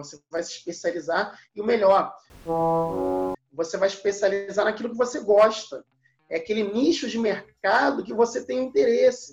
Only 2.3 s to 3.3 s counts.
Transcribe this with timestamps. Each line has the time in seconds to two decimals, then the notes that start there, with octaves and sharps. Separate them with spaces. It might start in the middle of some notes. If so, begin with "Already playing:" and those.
2.48 E3
2.89 F#2